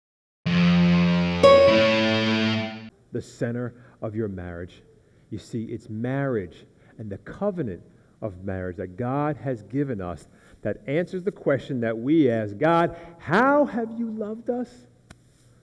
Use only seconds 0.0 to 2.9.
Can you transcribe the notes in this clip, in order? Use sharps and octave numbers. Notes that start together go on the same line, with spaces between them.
F2
C#5
A3 E4